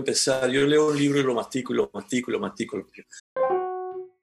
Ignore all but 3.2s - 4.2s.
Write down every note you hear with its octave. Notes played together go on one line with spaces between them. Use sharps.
C5
G5
F#4